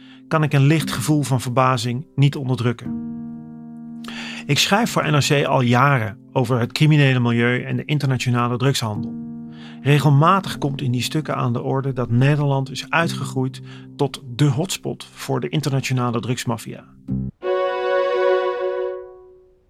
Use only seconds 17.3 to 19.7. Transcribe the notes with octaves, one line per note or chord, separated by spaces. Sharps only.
F#4 B4 C#5